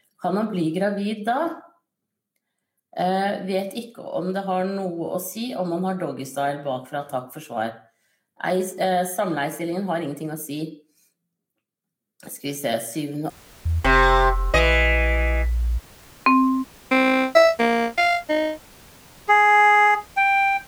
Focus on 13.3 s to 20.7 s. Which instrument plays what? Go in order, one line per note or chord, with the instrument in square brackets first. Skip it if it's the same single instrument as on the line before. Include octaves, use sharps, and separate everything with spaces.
[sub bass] E2
[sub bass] F1 [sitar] C3
[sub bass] A#1 [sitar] E3 D#5
[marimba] C4
[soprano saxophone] C4
E5
A#3
F5
D#4
[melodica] G#4
G5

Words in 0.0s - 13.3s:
Kan man bli gravid da? Eh, vet ikke om det har noe å si om man har doggystyle bakfra takk for svar. Eh, Samleiestillingen har ingenting å si. Skal vi se 7.